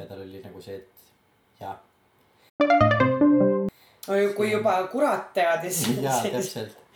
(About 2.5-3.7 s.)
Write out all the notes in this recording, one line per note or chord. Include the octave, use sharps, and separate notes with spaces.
D4 D5
F5
A2 D#5
D5
C3 C5
D4
G3